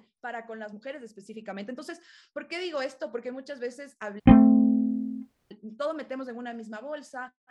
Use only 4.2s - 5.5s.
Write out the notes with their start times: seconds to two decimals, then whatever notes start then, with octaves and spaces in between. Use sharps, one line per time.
4.27 A3 B3 C4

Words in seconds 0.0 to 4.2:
para con las mujeres específicamente. Entonces, ¿por qué digo esto? Porque muchas veces